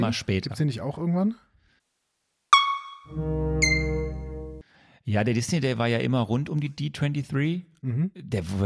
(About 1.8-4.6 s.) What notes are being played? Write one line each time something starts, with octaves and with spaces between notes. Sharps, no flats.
C#6
C2 D#3
C7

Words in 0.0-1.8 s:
immer später. Gibt es nicht auch irgendwann?